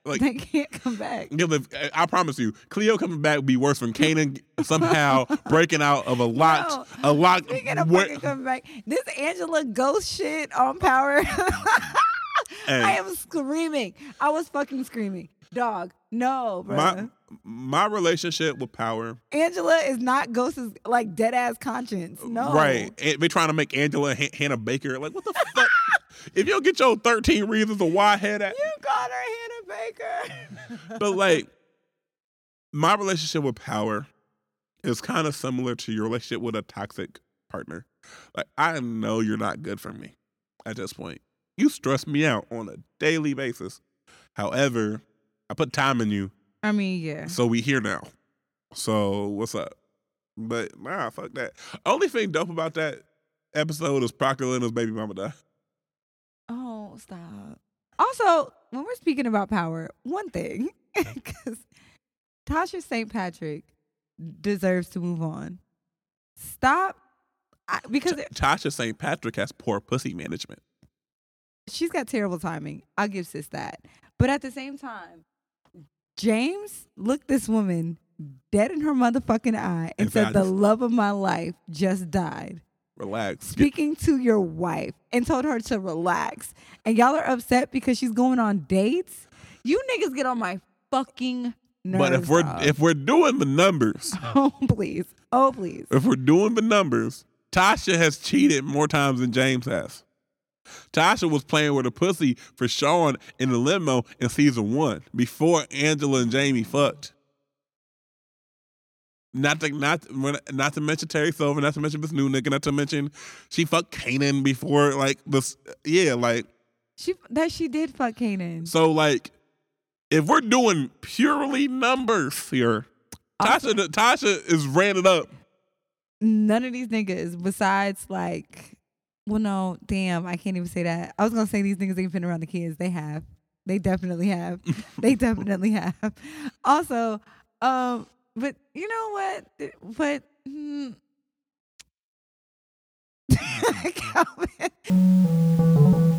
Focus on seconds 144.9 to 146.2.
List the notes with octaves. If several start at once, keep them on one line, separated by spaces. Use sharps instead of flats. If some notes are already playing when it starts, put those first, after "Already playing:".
Already playing: F#3
E3
E3
D3
F#3
E3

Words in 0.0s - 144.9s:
Like They can't come back. If, I promise you, Cleo coming back would be worse from Kanan somehow breaking out of a lot, a lot. Speaking of where- fucking coming back, this Angela Ghost shit on Power. Hey. I am screaming. I was fucking screaming. Dog, no, bro. my my relationship with power, Angela is not Ghost's like dead ass conscience. No, right? And they trying to make Angela Han- Hannah Baker. Like what the fuck? if you don't get your thirteen reasons of why head at, You called her Hannah Baker. but like my relationship with power is kind of similar to your relationship with a toxic partner. Like I know you're not good for me at this point. You stress me out on a daily basis. However, I put time in you, I mean, yeah. so we here now. So what's up? But nah, fuck that. Only thing dope about that episode is Proctor Leonard's baby mama died. Oh, stop. Also, when we're speaking about power, one thing, because Tasha St. Patrick deserves to move on. Stop. I, because it- Tasha St. Patrick has poor pussy management. She's got terrible timing. I'll give sis that. But at the same time, James looked this woman dead in her motherfucking eye and And said, The love of my life just died. Relax. Get- Speaking to your wife and told her to relax. And y'all are upset because she's going on dates. You niggas get on my fucking nerves. but if we're dog. if we're doing the numbers, oh please, oh please, if we're doing the numbers, Tasha has cheated more times than James has. Tasha was playing with a pussy for Sean in the limo in season one before Angela and Jamie fucked. Not to not not to mention Terry Silver, not to mention this new nigga, not to mention she fucked Kanan before like this. Yeah, like she that she did fuck Kanan. so. Like if we're doing purely numbers here, Tasha Tasha is ran it up. None of these niggas, besides like, well, no, damn, I can't even say that. I was gonna say these niggas ain't been around the kids. They have. They definitely have. they definitely have. Also, um, but you know what? But hmm. Calvin,